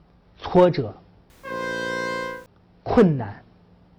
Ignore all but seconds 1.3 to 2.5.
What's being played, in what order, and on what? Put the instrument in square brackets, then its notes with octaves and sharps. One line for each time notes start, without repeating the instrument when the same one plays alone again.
[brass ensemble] A#1 B4 C5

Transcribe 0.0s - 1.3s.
挫折、